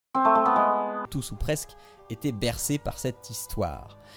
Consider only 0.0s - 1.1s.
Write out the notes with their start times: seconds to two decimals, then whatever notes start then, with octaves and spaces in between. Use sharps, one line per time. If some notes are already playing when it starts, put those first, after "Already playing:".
0.14 C4
0.25 A3
0.35 A3
0.45 B3
0.56 G#3